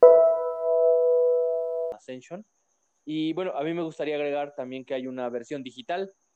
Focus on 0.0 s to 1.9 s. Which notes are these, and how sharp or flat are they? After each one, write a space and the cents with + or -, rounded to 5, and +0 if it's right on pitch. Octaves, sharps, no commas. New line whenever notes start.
B4 +0 E5 -10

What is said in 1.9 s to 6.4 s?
Ascension. Y bueno, a mí me gustaría agregar también que hay una versión digital